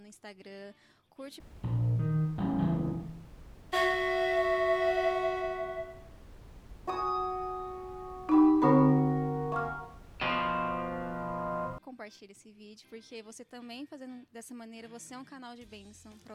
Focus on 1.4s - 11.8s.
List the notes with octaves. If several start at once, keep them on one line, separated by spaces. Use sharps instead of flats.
A#1
D#3
A1 G3 C#4
E1 C#2 C#3 E3
F#4 E5
F#4 G#5 D#6
D#4 G4 B5 E6
D3 C4 F#4 A#4 B5
A#3 G#5 C#6 F6
B2 F3